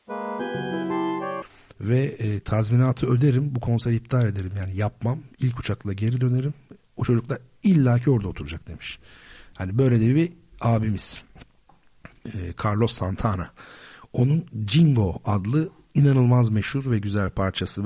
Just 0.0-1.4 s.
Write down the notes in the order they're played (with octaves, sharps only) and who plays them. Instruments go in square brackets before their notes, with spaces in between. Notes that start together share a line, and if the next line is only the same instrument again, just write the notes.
[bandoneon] G#3 A#3 B4
[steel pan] B3 F4 G4 [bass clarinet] B4 [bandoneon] G#5 G6
[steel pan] C#3 F#3 F#4
[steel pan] F#3 B4 [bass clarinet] E4
[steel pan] G4 [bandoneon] A5 C6
[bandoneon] C#5 D5 G5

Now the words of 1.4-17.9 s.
Ve e, tazminatı öderim bu konseri iptal ederim yani yapmam ilk uçakla geri dönerim o çocuk da illaki orada oturacak demiş. Hani böyle de bir abimiz. E, Carlos Santana. Onun Jingo adlı inanılmaz meşhur ve güzel parçası.